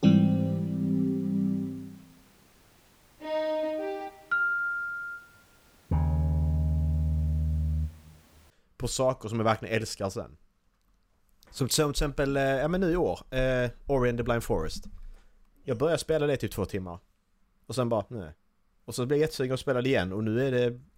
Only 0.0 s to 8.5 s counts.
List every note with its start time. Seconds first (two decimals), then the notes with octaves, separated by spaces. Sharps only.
0.03 G#2 E3 G3 C4 G4
3.24 D#4
3.80 G4
4.32 F6
5.91 D#2 C#3